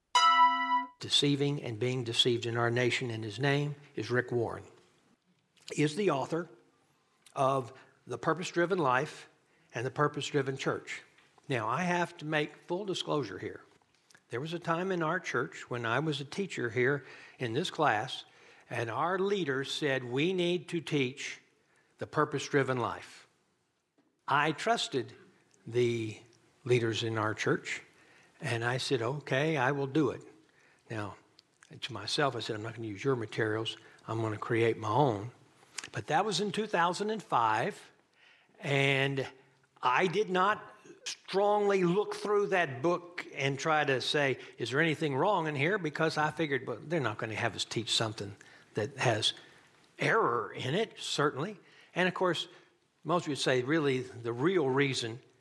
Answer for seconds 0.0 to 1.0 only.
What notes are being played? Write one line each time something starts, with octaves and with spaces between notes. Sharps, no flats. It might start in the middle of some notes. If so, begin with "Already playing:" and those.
C4 F5 B5 E6